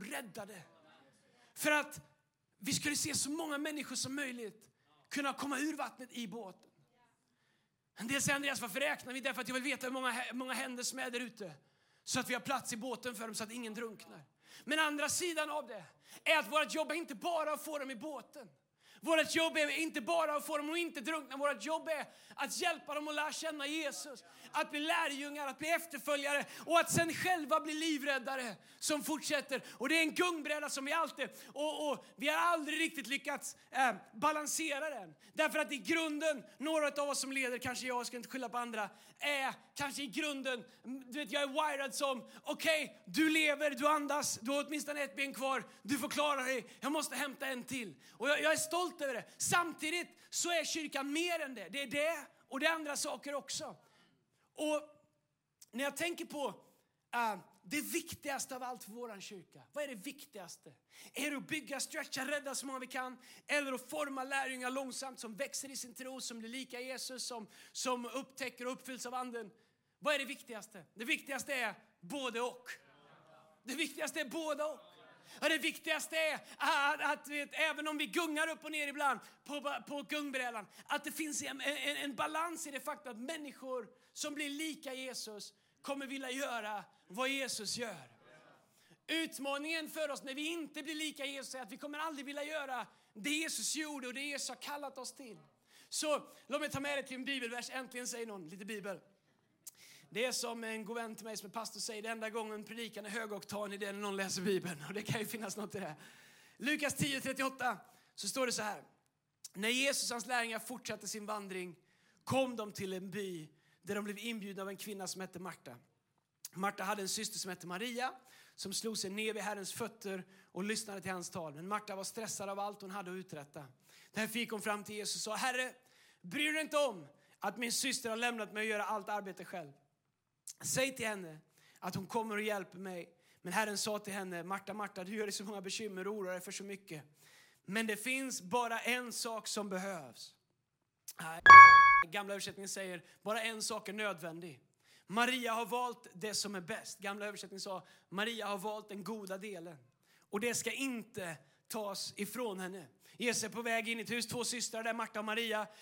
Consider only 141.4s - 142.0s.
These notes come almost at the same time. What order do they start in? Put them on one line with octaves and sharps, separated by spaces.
G#6 C#6 C#7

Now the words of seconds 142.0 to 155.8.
gamla översättningen säger, bara en sak är nödvändig. Maria har valt det som är bäst. Gamla översättningen sa, Maria har valt den goda delen. Och det ska inte tas ifrån henne. Jesus är på väg in i ett hus, två systrar där, Marta och Maria.